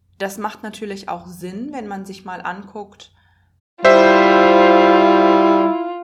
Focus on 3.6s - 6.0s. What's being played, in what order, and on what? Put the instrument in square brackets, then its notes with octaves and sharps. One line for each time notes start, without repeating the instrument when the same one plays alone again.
[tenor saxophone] G3 [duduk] E4 [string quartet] F4 [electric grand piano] C5 E5